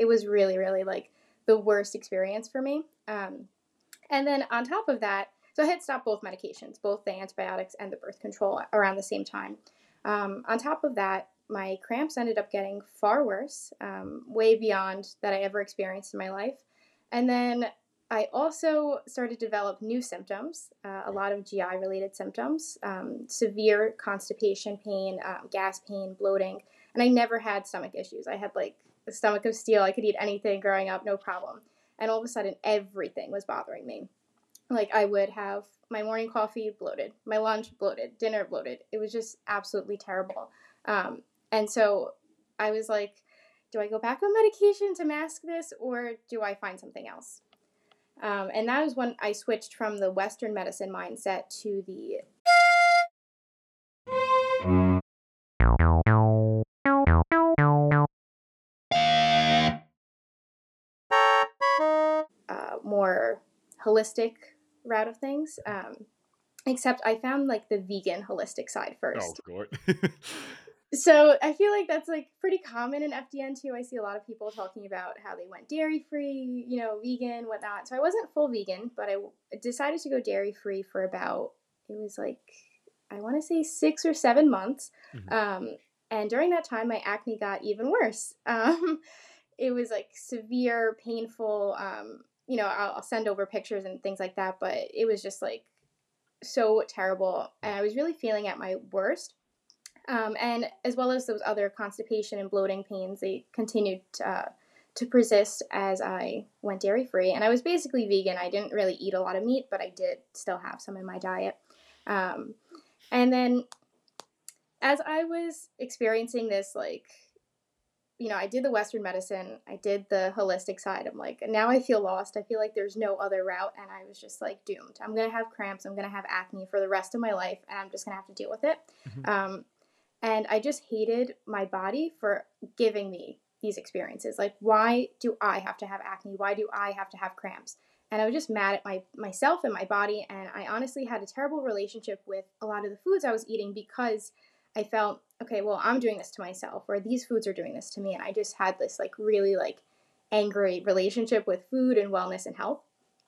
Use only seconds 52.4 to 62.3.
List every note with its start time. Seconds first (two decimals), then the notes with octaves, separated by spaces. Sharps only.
52.46 F5
54.13 C5
54.66 F#2
55.60 A#1
55.79 E2
56.06 A2
56.85 C#4
57.07 E2
57.32 E4
57.58 D3
57.91 D3
58.92 D#2 F5
61.11 A4 C#5 G5 A#5
61.61 C#5 B5
61.79 D#4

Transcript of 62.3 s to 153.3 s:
uh, more holistic route of things. Um, except I found like the vegan holistic side first. Oh, so I feel like that's like pretty common in FDN too. I see a lot of people talking about how they went dairy free, you know, vegan, whatnot. So I wasn't full vegan, but I decided to go dairy free for about it was like I want to say six or seven months. Mm-hmm. Um, and during that time, my acne got even worse. Um, it was like severe, painful. Um, you know, I'll, I'll send over pictures and things like that, but it was just like so terrible. And I was really feeling at my worst. Um, and as well as those other constipation and bloating pains, they continued to, uh, to persist as I went dairy free. And I was basically vegan. I didn't really eat a lot of meat, but I did still have some in my diet. Um, and then as I was experiencing this, like, you know, I did the Western medicine, I did the holistic side. I'm like, now I feel lost. I feel like there's no other route. And I was just like doomed. I'm going to have cramps. I'm going to have acne for the rest of my life. And I'm just going to have to deal with it. Mm-hmm. Um, and I just hated my body for giving me these experiences. Like, why do I have to have acne? Why do I have to have cramps? And I was just mad at my myself and my body. And I honestly had a terrible relationship with a lot of the foods I was eating because I felt, okay, well, I'm doing this to myself, or these foods are doing this to me. And I just had this like really like angry relationship with food and wellness and health.